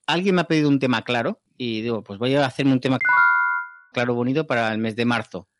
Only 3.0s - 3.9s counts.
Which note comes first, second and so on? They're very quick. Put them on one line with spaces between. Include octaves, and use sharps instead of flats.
C7 F#6 B5 C#6 F6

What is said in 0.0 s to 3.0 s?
Alguien me ha pedido un tema claro y digo, pues voy a hacerme un tema